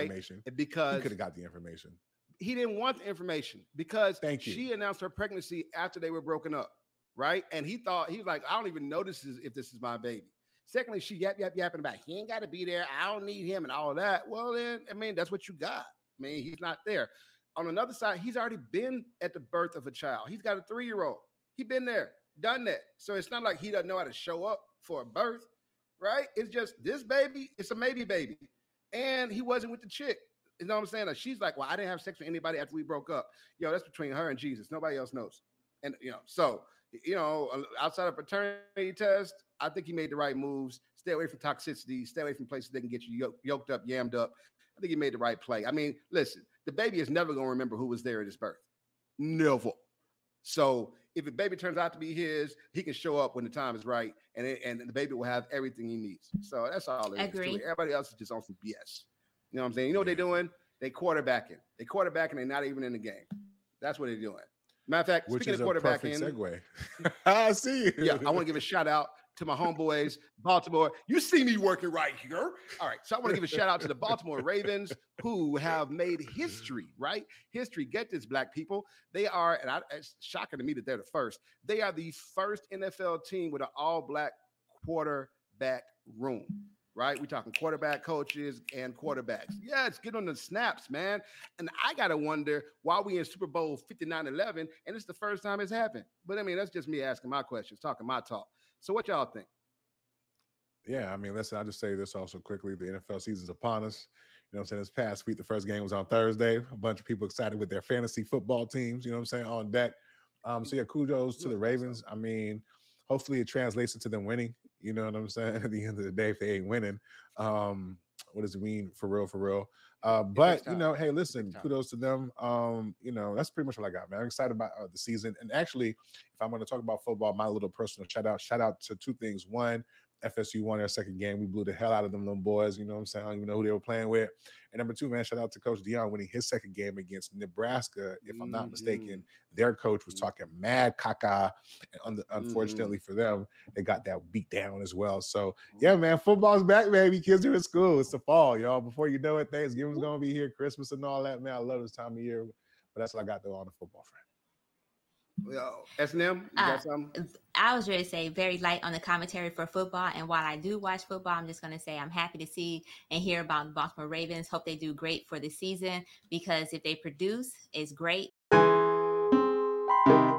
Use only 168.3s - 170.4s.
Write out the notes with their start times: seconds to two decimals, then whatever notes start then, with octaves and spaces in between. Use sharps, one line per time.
168.52 E3 G#4 G#5 C6 F#6
169.32 C4
169.88 G5 B5 C6
170.06 C3 D#3